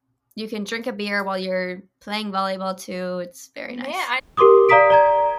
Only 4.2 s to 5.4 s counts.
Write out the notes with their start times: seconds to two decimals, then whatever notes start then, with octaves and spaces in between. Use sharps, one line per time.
4.37 G4 A#4 C6 D6 D#6
4.69 D5 F5 A#5 D#6 B6 D7
4.90 D5 A#5 G#6